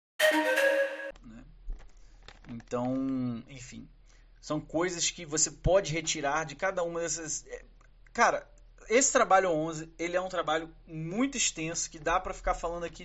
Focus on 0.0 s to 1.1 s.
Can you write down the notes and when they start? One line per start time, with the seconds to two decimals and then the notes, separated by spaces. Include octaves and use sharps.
0.20 D#5
0.32 D#4
0.44 C5
0.56 C#5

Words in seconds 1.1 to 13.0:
Né? Então, enfim, são coisas que você pode retirar de cada uma dessas. É, cara, esse trabalho 11 ele é um trabalho muito extenso que dá para ficar falando aqui